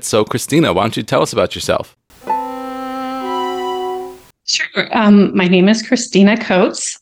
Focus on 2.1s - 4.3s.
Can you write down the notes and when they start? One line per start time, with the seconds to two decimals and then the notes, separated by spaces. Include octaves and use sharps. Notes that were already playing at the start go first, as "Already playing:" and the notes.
2.27 C4 B4 A5
3.24 F#4 B5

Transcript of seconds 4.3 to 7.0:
Sure. Um, my name is Christina Coates.